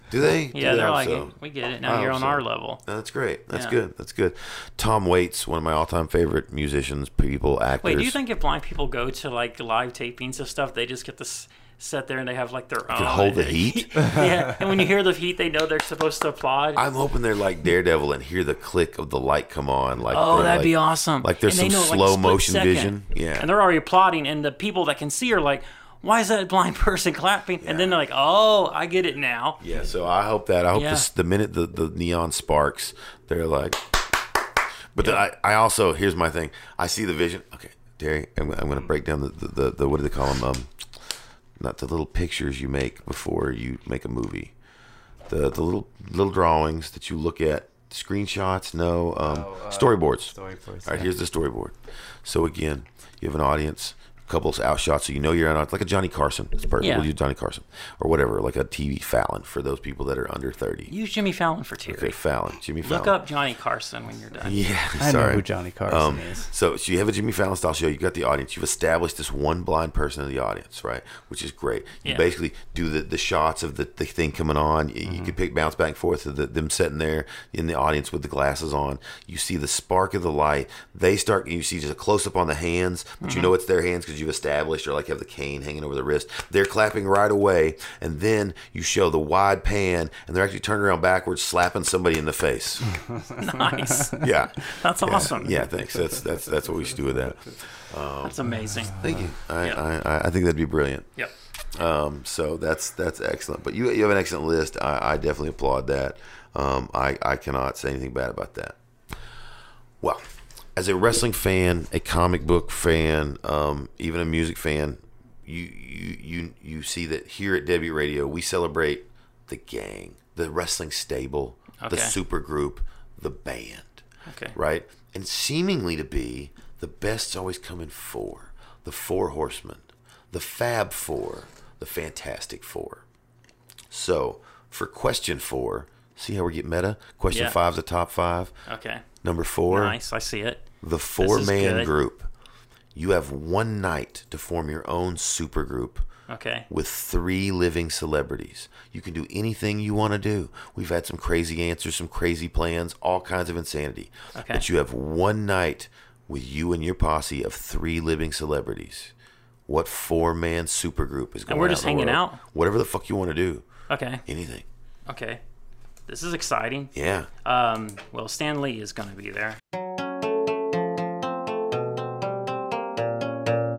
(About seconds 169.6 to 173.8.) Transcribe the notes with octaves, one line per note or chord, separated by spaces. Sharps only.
F#3
C#4
A3
A3
F3
F3
C4
A3
B2
C4
G3
C4
A#3
A#2
C#4
A#2